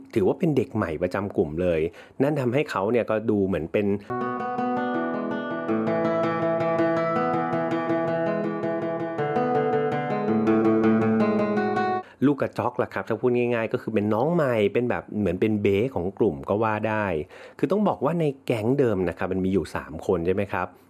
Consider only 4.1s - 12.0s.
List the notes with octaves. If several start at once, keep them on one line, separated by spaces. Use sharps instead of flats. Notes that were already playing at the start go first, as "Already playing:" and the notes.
Already playing: B2 F#4
B3
B3
B3
D4
E3
G#3
D4
E3
A2
E3
E4
E3
E3
E3
E3
E4
B3
E3
E3
E3
E3
E3
G#3
E3
E3
E3
E3
D3
B3
D3
D3
D3
G#3
A2
A2
A2
A2
A2
G#3
G#3
F#4
F#4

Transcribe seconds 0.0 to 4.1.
ถือว่าเป็นเด็กใหม่ประจำกลุ่มเลยนั่นทำให้เขาเนี่ยก็ดูเหมือนเป็น